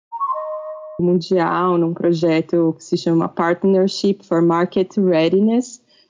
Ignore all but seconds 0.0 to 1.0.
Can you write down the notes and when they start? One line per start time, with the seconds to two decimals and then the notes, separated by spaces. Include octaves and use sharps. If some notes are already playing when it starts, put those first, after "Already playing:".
0.12 A#5
0.19 C#6
0.26 C6
0.34 D#5